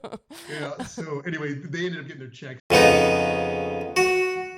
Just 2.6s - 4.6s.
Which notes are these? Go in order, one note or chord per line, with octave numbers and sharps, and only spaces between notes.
F2 C#3 B3 D#4
F#4